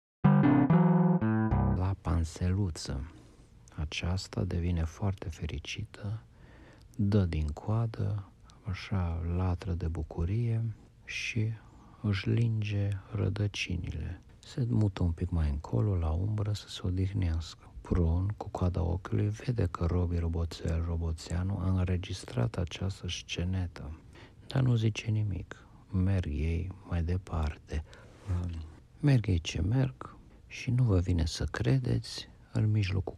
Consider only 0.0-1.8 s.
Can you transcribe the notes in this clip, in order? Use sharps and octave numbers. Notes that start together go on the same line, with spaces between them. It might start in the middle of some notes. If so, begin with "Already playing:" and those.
D3 G3
A1 C3 D4
E3 F#3
A2
C2 G2